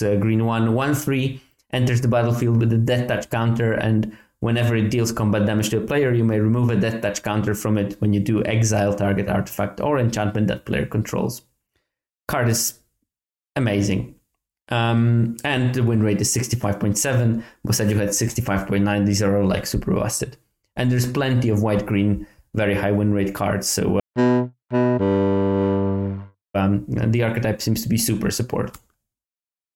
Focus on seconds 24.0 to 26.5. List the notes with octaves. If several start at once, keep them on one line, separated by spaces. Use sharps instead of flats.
B2
B2
G2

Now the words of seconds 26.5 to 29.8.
um, the archetype seems to be super support.